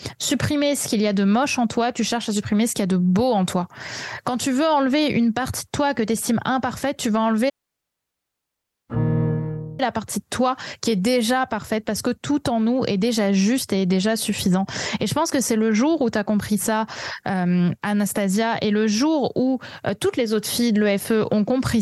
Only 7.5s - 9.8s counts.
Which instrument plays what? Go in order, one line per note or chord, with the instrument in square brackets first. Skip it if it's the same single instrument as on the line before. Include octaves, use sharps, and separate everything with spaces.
[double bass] A#1 D#3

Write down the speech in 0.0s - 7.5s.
supprimer ce qu'il y a de moche en toi, tu cherches à supprimer ce qu'il y a de beau en toi. Quand tu veux enlever une partie de toi que tu estimes imparfaite, tu vas enlever